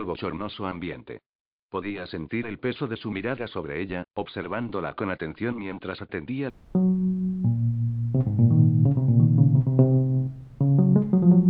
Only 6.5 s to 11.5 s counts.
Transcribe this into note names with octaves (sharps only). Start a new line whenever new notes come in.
F#3
A#2
C3
G#2
A#2
D#3
C#3
C3
A#2
D#3
C#3
C3
C3
C3
C#3
F#3
G#3
F#3
F3
F#3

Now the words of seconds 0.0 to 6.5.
bochornoso ambiente. Podía sentir el peso de su mirada sobre ella, observándola con atención mientras atendía